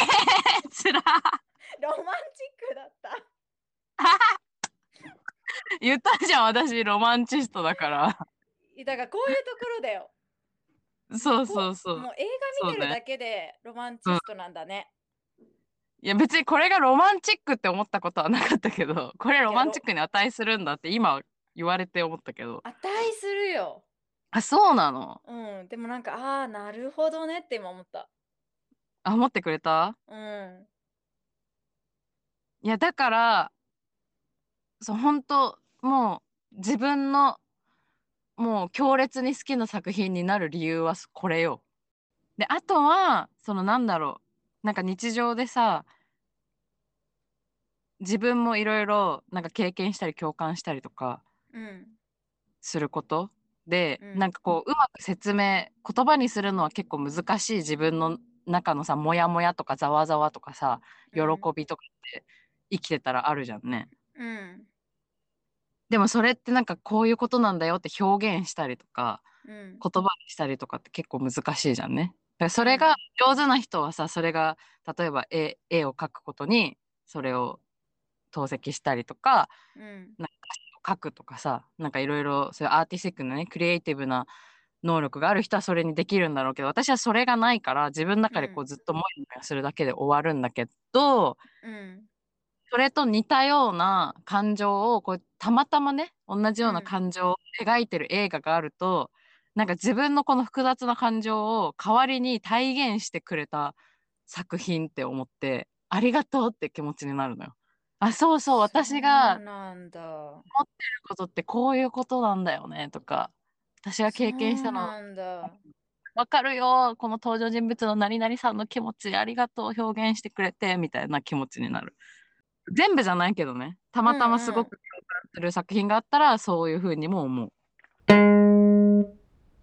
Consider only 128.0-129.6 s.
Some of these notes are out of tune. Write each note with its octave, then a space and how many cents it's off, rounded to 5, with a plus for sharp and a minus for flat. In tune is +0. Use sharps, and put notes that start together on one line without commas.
G#3 -15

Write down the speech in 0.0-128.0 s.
つらロマンチックだった。言ったじゃん、私、ロマンチストだから。だからこういうところだよ。そうそうそう。もう映画見てるだけでロマンチストなんだね。いや、別にこれがロマンチックって思ったことはなかったけど、これロマンチックに値するんだって今言われて思ったけど。値するよ。あ、そうなの？うん。でもなんか、ああ、なるほどねって今思った。あ、思ってくれた？うん。いや、だから、そう、本当もう、自分の、もう強烈に好きな作品になる理由はこれよ。で、あとは、そのなんだろう、なんか日常でさ、自分もいろいろなんか経験したり共感したりとかうん。することで、うんなんかこう、うまく説明、言葉にするのは結構難しい自分の中のさ、モヤモヤとかざわざわとかさ、喜びとかって生きてたらあるじゃんね。うん。でもそれってなんかこういうことなんだよって表現したりとか、うん。言葉にしたりとかって結構難しいじゃんね。だからそれが上手な人はさ、それが例えば絵絵を描くことにそれを透析したりとか、うん。書くとかさ、なんかいろいろそういうアーティスティックなね、クリエイティブな能力がある人はそれにできるんだろうけど、私はそれがないから自分の中でこううずっとモヤモヤするだけで終わるんだけど、うん。それと似たような感情をこうたまたまね同じような感情を描いてる映画があると、なんか自分のこの複雑な感情を代わりに体現してくれた作品って思ってありがとうって気持ちになるのよ。あそうそう私がそうなんだ。ことってこういうことなんだよねとか私が経験したの。わかるよこの登場人物の何々さんの気持ちありがとう表現してくれてみたいな気持ちになる。全部じゃないけどねたまたますごく共感する作品があったらそういうふうにも思う。